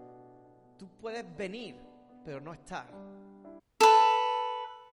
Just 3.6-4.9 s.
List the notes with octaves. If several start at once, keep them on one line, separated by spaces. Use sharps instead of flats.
A4 B4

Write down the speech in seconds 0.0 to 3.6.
Tú puedes venir, pero no estar.